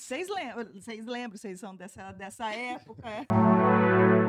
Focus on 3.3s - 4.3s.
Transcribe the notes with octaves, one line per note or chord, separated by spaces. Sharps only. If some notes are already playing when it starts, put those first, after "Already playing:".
Already playing: A2 F#3 A3
B4